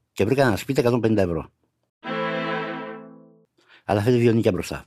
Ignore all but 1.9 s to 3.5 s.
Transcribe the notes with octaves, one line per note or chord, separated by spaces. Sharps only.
E3 A3 C4 E4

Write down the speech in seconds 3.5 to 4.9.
Αλλά θέλει δύο νίκια μπροστά.